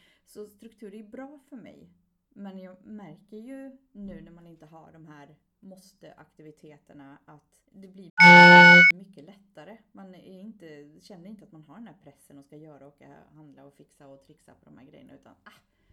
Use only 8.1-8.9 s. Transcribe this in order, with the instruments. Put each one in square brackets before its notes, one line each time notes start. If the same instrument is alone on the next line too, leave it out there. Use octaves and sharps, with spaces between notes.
[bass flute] F3 [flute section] A5 [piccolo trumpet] F#6 [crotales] C#7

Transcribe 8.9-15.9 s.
mycket lättare. Man är inte, känner inte att man har den här pressen och ska göra och eh, handla och fixa och trixa på de här grejerna utan ah,